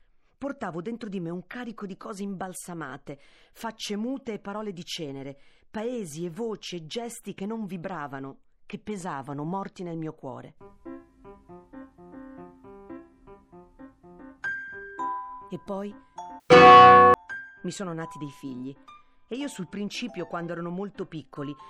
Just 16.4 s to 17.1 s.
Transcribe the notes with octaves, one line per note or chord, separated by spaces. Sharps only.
F#2 F#3 B3 F#4 B4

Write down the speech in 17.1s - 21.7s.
mi sono nati dei figli. E io sul principio, quando erano molto piccoli,